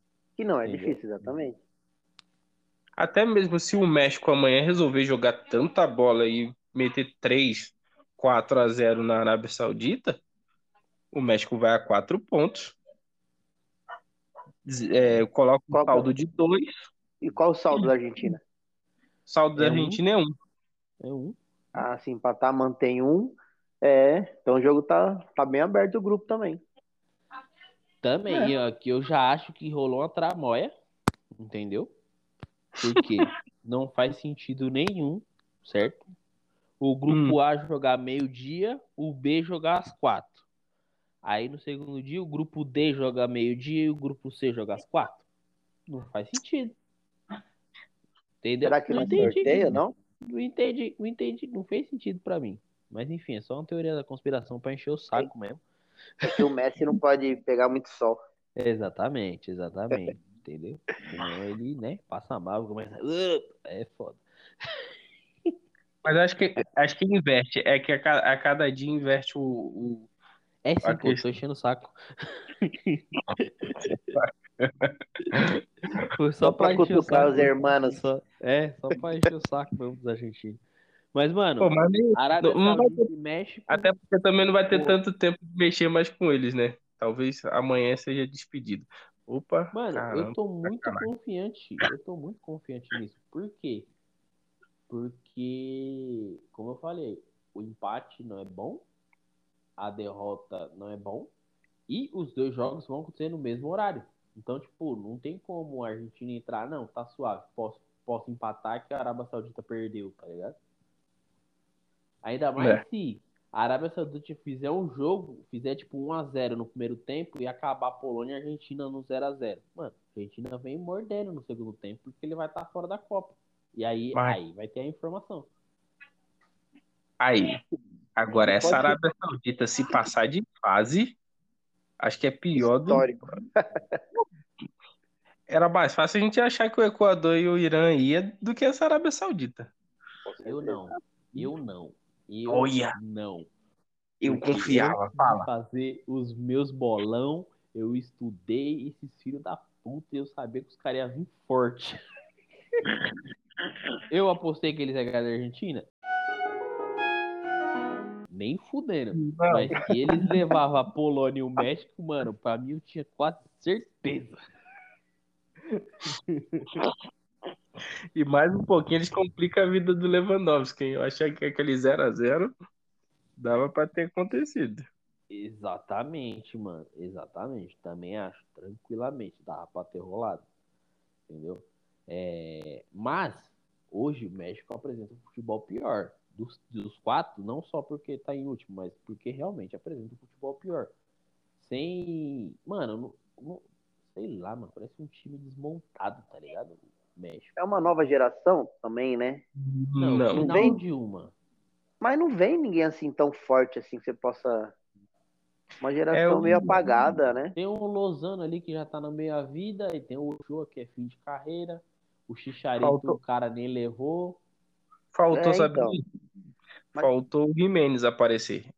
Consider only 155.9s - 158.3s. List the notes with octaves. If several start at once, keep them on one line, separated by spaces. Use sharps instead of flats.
F#5
G#4
G#4
F#4
B4
A#4
G#4
F#4
F4 G#5
F4 F#5
D#4
B3
G#3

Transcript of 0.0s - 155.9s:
Que não é Entendeu? difícil, exatamente. Até mesmo se o México amanhã resolver jogar tanta bola e meter 3, 4 a 0 na Arábia Saudita, o México vai a 4 pontos. É, coloca um Qual que é? saldo de 2, E qual o saldo da Argentina? saldo da É um. Argentina é 1. É um. Ah, se empatar, mantém um. É, então o jogo tá, tá bem aberto o grupo também. Também, aqui eu já acho que rolou uma tramóia, entendeu? Porque não faz sentido nenhum, certo? O grupo A jogar meio-dia, o B jogar às quatro. Aí no segundo dia, o grupo D joga meio-dia e o grupo C joga às quatro. Não faz sentido. Entendeu? Será que não entendi. sorteia, não? Não entendi, não entendi, não fez sentido pra mim. Mas enfim, é só uma teoria da conspiração pra encher o saco mesmo. Porque o Messi não pode pegar muito sol. Exatamente, exatamente. Entendeu? Ele, né, passa mal, começa. "Uh", É foda. Mas acho que, acho que inverte. É que a, ca- a cada dia inverte o. o- É sim, pô, tô enchendo o saco. Foi só Só pra pra encher o saco. os hermanos. Só- é, só pra encher o saco mesmo dos argentinos. Mas, mano, Pô, mas Arábia não vai e México. até porque também não vai ter Pô. tanto tempo de mexer mais com eles, né? Talvez amanhã seja despedido. Opa, Mano, caramba. eu tô muito confiante. Eu tô muito confiante nisso. Por quê? Porque, como eu falei, o empate não é bom, a derrota não é bom, e os dois jogos vão acontecer no mesmo horário. Então, tipo, não tem como a Argentina entrar, não, tá suave, posso, posso empatar que a Arábia Saudita perdeu, tá ligado? Ainda mais É. se a Arábia Saudita fizer um jogo, fizer tipo 1x0 no primeiro tempo e acabar a Polônia e a Argentina no 0x0. Mano, a Argentina vem mordendo no segundo tempo porque ele vai estar fora da Copa. E aí, Vai. aí vai ter a informação. Aí. Agora, essa Pode ser. Arábia Saudita, se passar de fase, acho que é pior do. Histórico. Era mais fácil a gente achar que o Equador e o Irã ia do que essa Arábia Saudita. Eu não. Eu não. Eu Olha. não. Eu Porque confiava, de fala. fazer os meus bolão, eu estudei esses filhos da puta e eu sabia que os caras iam vir forte. Eu apostei que eles iam ganhar da Argentina?